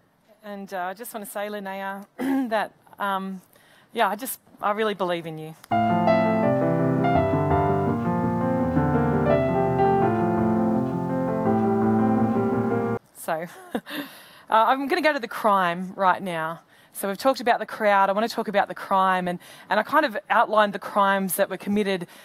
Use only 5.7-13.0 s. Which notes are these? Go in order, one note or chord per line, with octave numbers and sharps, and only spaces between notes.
A2 F5
F3
C4 E5
A3
C3 D5
E3
C3
G3
F5
G2 E5
D3
G2 F5
G3
A#2
F3
A#2
C4
E2
D3
A#3
G3
D5
C3 E5
F3
G4
C3
G4
A3
A2 F4
F3
A2
C4
C3
F3
C4
A3
A2 G4
G3
A2
C4
A#2
G3
A#2
A#3